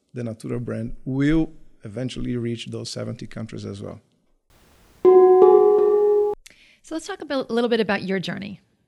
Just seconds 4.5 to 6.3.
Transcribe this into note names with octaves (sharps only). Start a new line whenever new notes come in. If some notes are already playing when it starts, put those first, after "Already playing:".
F#4
G#4
G#4